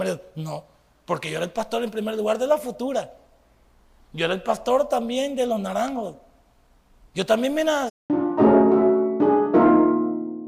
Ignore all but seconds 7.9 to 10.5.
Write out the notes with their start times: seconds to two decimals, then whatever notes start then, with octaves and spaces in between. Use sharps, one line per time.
8.10 D4 F4
8.37 A3 C#4 F#4 G#4 D#5 A#5
8.72 F#4 E5
9.20 D4 G#4
9.54 A#3 C4 D#4 F4 A#4 E5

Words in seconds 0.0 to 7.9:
Mérida? No, porque yo era el pastor en primer lugar de la futura. Yo era el pastor también de los naranjos. Yo también vine